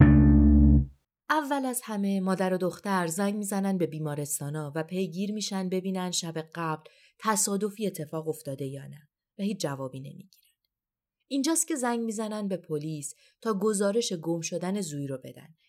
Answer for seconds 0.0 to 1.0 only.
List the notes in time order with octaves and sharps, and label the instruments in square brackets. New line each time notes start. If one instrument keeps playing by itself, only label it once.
[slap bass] C#2 C#3 A3 D4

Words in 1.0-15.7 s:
اول از همه مادر و دختر زنگ می‌زنن به بیمارستانا و پیگیر میشن ببینن شب قبل تصادفی اتفاق افتاده یا نه و هیچ جوابی نمی‌گیرن. اینجاست که زنگ می‌زنن به پلیس تا گزارش گم شدن زوی رو بدن